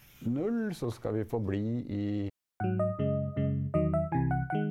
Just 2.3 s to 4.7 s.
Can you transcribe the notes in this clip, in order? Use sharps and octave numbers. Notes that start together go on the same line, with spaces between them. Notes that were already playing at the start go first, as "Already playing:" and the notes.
G#2 F#3 F#5
D#5
F#2 C#3 G#3
F#2 C#3 G#3
E2 D#3 F#3 D#5
E5
C2 C3 E3 G#5
F#5
D#3 G#3 F#5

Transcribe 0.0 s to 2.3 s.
null, så skal vi forbli i